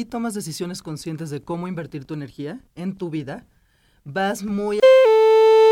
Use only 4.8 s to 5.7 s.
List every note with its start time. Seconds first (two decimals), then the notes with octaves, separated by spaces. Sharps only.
4.83 C5
5.05 A4